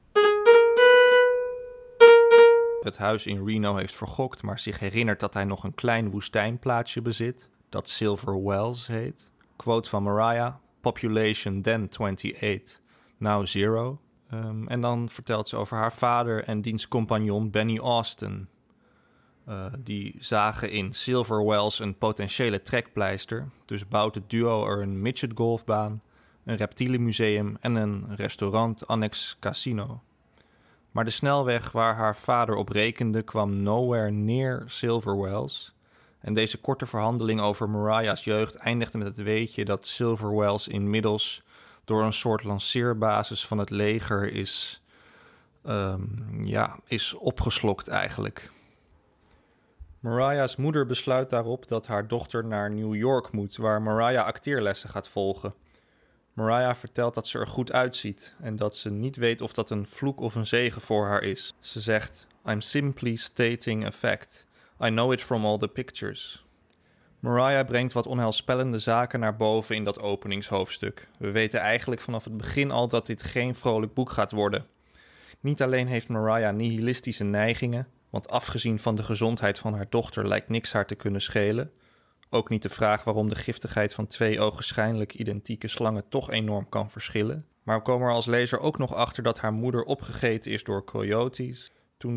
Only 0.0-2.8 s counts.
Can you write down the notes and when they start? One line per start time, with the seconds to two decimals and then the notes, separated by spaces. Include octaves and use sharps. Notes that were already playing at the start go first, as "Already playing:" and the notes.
0.16 G#4
0.46 A#4
0.77 B4
2.00 A#4
2.31 A#4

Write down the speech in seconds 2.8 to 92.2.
het huis in Reno heeft vergokt, maar zich herinnert dat hij nog een klein woestijnplaatsje bezit, dat Silver Wells heet. Quote van Mariah: Population then 28, now zero. Um, en dan vertelt ze over haar vader en diens compagnon Benny Austin. Uh, die zagen in Silver Wells een potentiële trekpleister. Dus bouwt het duo er een midget golfbaan, een reptielenmuseum en een restaurant annex casino. Maar de snelweg waar haar vader op rekende kwam nowhere near Silver Wells. En deze korte verhandeling over Mariah's jeugd eindigde met het weetje dat Silver Wells inmiddels door een soort lanceerbasis van het leger is, um, ja, is opgeslokt eigenlijk. Mariah's moeder besluit daarop dat haar dochter naar New York moet, waar Mariah acteerlessen gaat volgen. Mariah vertelt dat ze er goed uitziet en dat ze niet weet of dat een vloek of een zegen voor haar is. Ze zegt: I'm simply stating a fact. I know it from all the pictures. Mariah brengt wat onheilspellende zaken naar boven in dat openingshoofdstuk. We weten eigenlijk vanaf het begin al dat dit geen vrolijk boek gaat worden. Niet alleen heeft Mariah nihilistische neigingen, want afgezien van de gezondheid van haar dochter lijkt niks haar te kunnen schelen. Ook niet de vraag waarom de giftigheid van twee ogenschijnlijk identieke slangen toch enorm kan verschillen. Maar we komen er als lezer ook nog achter dat haar moeder opgegeten is door coyotes toen